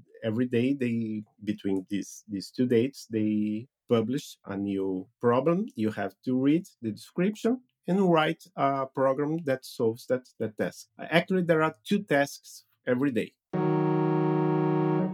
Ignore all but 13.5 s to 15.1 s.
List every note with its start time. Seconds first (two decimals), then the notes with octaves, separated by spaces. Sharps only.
13.53 D#3 F#3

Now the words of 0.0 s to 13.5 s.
every day they, between these, these two dates, they publish a new problem. You have to read the description and write a program that solves that, that task. Actually, there are two tasks every day.